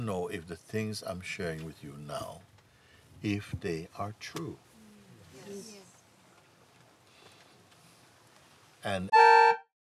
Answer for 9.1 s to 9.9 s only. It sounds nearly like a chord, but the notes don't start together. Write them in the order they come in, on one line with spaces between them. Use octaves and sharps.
A5 A#4 G5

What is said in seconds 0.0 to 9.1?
know if the things I'm sharing with you now, if they are true. Yes. And